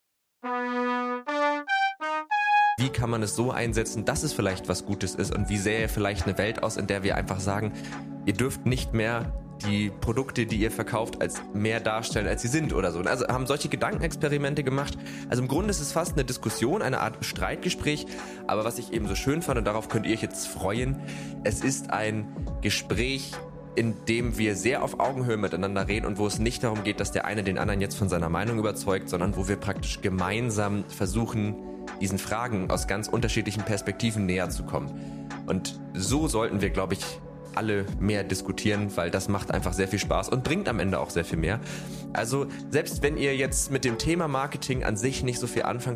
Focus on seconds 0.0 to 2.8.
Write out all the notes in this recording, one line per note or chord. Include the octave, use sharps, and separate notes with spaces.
B3
D4
G5
D#4
G#5